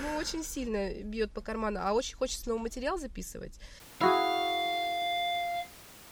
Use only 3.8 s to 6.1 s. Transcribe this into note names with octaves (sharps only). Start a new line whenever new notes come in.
E4 F#4 G#4 F5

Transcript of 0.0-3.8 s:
очень сильно бьет по карману, а очень хочется новый материал записывать.